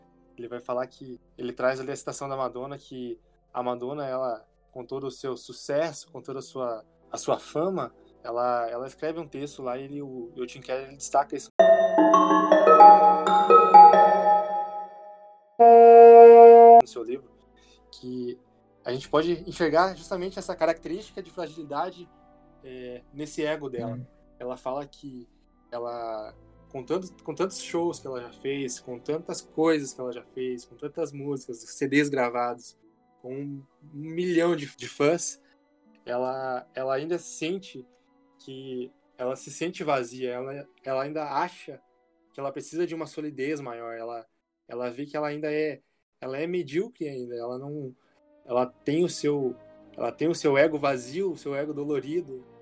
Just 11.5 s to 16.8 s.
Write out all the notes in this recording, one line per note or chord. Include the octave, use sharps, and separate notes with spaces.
E5
D#4
C#6
D#4
D#5
A#4
G#5
E6
A#4
G#5
D#5
A#3